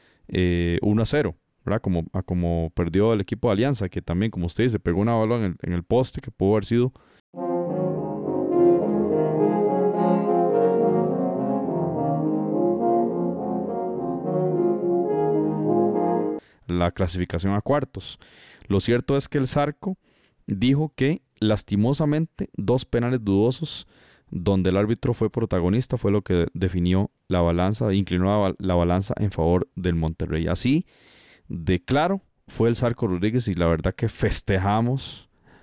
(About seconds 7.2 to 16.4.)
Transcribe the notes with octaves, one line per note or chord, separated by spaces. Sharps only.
F3 C4 F4
G#2 D#3 F#3 C#4
D#2 C#3 G#3 D#4
F#2 C#3 F#3 C4 D#4
D#2 C#3 F3 C4 F4
F2 D#3 G#3
C3 D#3 A#3 D#4 A#4
F3 G#3 D#4 G#4
C#3 F#3 C#4 G#4
F3 G#3 C#4
F3 C4 F4 G#4
C#3 F#3 A#3 D#4 A#4
G#2 D#3 F#3 A#3
C3 F#3 C4
C#3 G#3 C4
F2 C3 D#3
D#3 A#3 C#4
D#3 G#3 C4 D#4
F2 C#3 G#3 C#4 F4
C#3 F3 A#3
F2 C#3 F3
F2 C#3 G#3 C4 F#4
G#2 F#3 A#3
D#2 C#3 F3 C4
D#3 F#3 A#3
C#3 G#3 C4 F4
C#3 F#3 C#4 F4
D#2 D#3 A#3 D#4 G#4
D#2 D#3 G#3 D#4
A#2 G#3 C4 F4 G#4
G#2 F3 A#3 D#4 G#4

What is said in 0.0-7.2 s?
eh, 1 a 0? ¿verdad? Como, como perdió el equipo de Alianza, que también, como usted dice, pegó una bola en el, en el poste que pudo haber sido